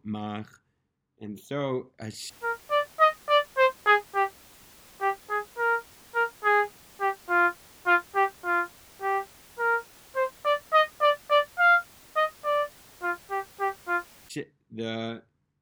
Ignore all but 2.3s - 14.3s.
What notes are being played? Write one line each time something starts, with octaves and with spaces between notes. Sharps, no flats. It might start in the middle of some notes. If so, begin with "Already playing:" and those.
A#4
D5
D#5
D5
C5
G#4
G4
G4
G#4
A#4
A#4
G#4
G4
F4
F4
G4
F4
G4
A#4
C5
D5
D#5
D5
D5
F5
D#5
D5
F4
G4
G4
F4